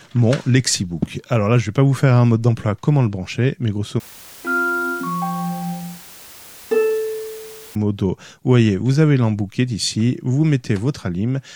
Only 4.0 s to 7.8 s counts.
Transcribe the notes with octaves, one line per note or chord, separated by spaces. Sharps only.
C4 F4 F6
F3 C#6
G5
A4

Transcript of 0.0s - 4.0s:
mon Lexibook. Alors là, je vais pas vous faire un mode d'emploi comment le brancher, mais grosso